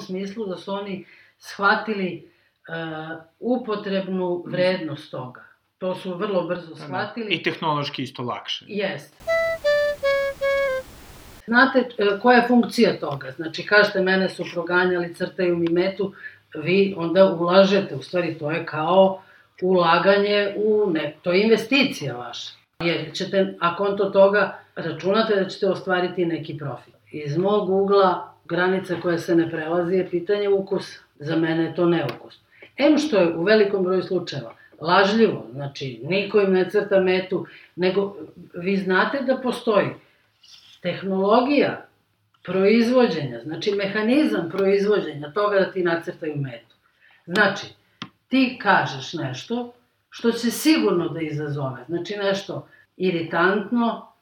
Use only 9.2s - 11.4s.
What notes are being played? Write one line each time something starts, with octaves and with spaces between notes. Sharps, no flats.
E5
D5
C#5
C#5
C5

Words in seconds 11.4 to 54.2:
Znate uh, koja je funkcija toga? Znači, kažete, mene su proganjali, crtaju mi metu, vi onda ulažete, u stvari to je kao ulaganje u ne, to je investicija vaša. Jer ćete, ako on to toga računate da ćete ostvariti neki profit. Iz mog ugla, granica koja se ne prelazi je pitanje ukusa. Za mene je to neukusno. Em što je u velikom broju slučajeva lažljivo, znači niko im ne crta metu, nego vi znate da postoji tehnologija proizvođenja, znači mehanizam proizvođenja toga da ti nacrtaju metu. Znači, ti kažeš nešto što će sigurno da izazove, znači nešto iritantno,